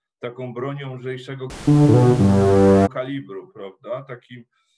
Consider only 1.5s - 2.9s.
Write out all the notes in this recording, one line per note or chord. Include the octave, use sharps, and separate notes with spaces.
D3
A2
B2
G2